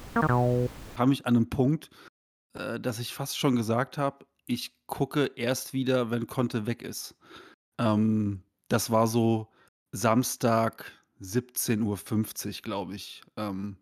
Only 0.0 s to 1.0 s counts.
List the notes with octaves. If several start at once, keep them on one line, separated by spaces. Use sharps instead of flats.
A#3
D#3
B2